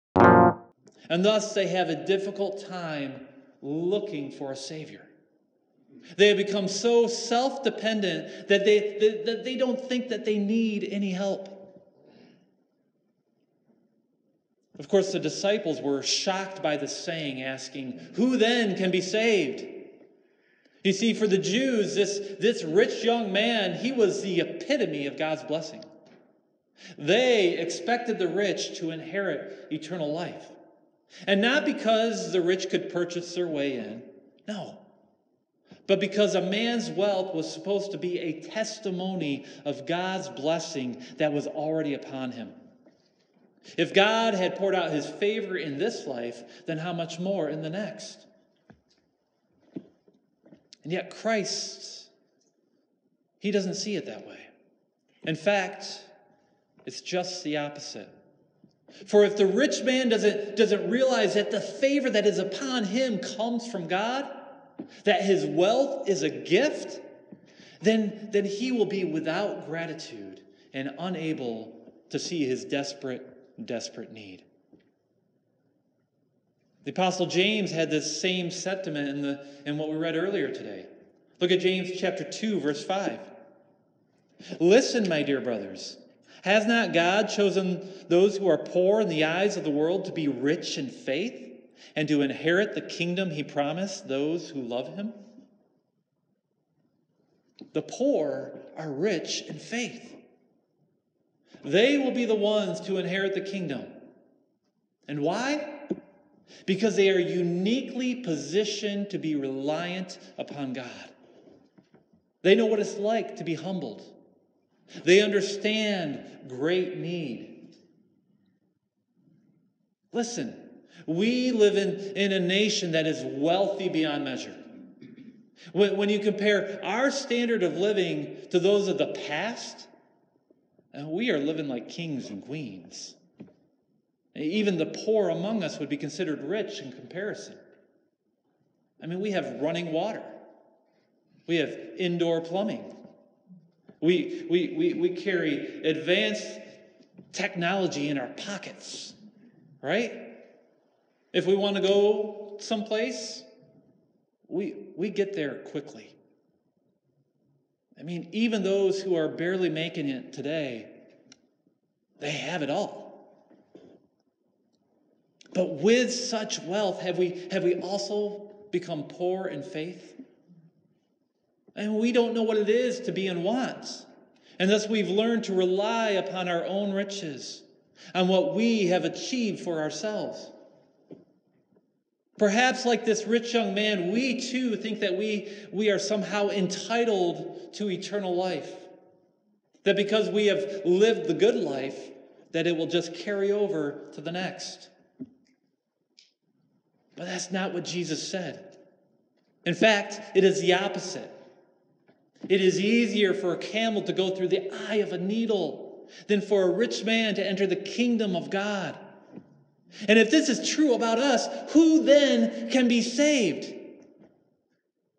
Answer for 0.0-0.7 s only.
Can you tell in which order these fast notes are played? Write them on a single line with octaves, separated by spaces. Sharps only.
F#2 A#2 F3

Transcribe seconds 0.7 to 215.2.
and thus they have a difficult time looking for a Savior. They have become so self dependent that they, that they don't think that they need any help. Of course, the disciples were shocked by this saying, asking, Who then can be saved? You see, for the Jews, this, this rich young man, he was the epitome of God's blessing. They expected the rich to inherit eternal life. And not because the rich could purchase their way in, no. But because a man's wealth was supposed to be a testimony of God's blessing that was already upon him. If God had poured out his favor in this life, then how much more in the next? And yet, Christ, he doesn't see it that way. In fact, it's just the opposite. For if the rich man doesn't, doesn't realize that the favor that is upon him comes from God, that his wealth is a gift, then, then he will be without gratitude and unable to see his desperate, desperate need. The Apostle James had this same sentiment in, the, in what we read earlier today. Look at James chapter 2, verse 5. Listen, my dear brothers. Has not God chosen those who are poor in the eyes of the world to be rich in faith and to inherit the kingdom he promised those who love him? The poor are rich in faith. They will be the ones to inherit the kingdom. And why? Because they are uniquely positioned to be reliant upon God. They know what it's like to be humbled they understand great need. Listen, we live in, in a nation that is wealthy beyond measure. When, when you compare our standard of living to those of the past, uh, we are living like kings and queens. Even the poor among us would be considered rich in comparison. I mean, we have running water, we have indoor plumbing, we, we, we, we carry advanced technology in our pockets, right? If we want to go someplace, we, we get there quickly. I mean, even those who are barely making it today, they have it all. But with such wealth, have we, have we also become poor in faith? And we don't know what it is to be in want. And thus we've learned to rely upon our own riches, on what we have achieved for ourselves. Perhaps, like this rich young man, we too think that we, we are somehow entitled to eternal life. That because we have lived the good life, that it will just carry over to the next. But that's not what Jesus said. In fact, it is the opposite. It is easier for a camel to go through the eye of a needle than for a rich man to enter the kingdom of God. And if this is true about us, who then can be saved?